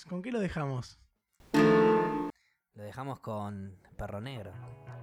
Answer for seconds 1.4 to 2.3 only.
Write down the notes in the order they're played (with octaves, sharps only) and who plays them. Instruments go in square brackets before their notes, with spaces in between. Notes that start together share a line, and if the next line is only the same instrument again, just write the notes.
[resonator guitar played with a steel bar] D#3 F3 G#3 [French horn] A3 [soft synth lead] D4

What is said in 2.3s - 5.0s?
Lo dejamos con Perro Negro.